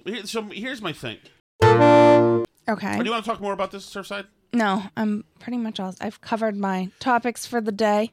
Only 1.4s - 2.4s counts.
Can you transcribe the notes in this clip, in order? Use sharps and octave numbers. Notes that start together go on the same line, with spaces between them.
A#2 A4
D4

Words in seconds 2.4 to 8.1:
Okay. Do you want to talk more about this Surfside? No, I'm pretty much all. I've covered my topics for the day.